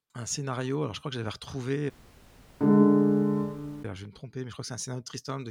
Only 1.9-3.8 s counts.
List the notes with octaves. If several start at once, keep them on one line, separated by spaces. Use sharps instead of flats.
D3 G#3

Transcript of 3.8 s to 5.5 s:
Alors, je vais me tromper, mais je crois que c'est un scénario de Tristan de